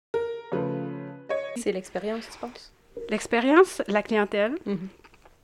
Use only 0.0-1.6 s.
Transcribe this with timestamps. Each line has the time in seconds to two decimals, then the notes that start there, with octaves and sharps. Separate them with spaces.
0.14 A#4
0.52 C#3 F3 A3 B4
1.29 C#5 D#5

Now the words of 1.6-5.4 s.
C'est l'expérience, tu penses? L'expérience, la clientèle. Mhm.